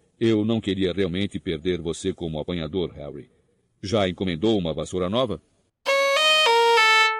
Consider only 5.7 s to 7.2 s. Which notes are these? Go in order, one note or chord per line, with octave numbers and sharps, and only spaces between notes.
C#5
D#5
A#4
A4